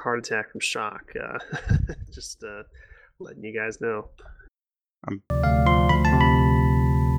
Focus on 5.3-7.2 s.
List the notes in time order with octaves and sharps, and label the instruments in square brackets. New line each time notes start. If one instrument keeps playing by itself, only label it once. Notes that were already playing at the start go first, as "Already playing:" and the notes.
Already playing: [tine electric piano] D2 C3 F3 D5
D2 F5
F3 C6
D2 B5
A5
C3
B5